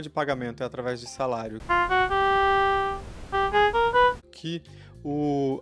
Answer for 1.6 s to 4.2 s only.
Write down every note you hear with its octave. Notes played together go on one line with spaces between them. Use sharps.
F4
F#4
G4
G4
G#4
A#4
B4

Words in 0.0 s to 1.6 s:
de pagamento é através de salário